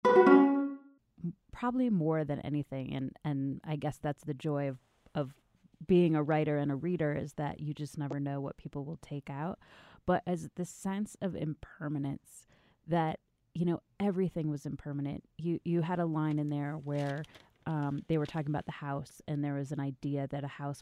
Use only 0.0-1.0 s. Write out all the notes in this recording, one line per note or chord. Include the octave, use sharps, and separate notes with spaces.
B4
F#4
C#4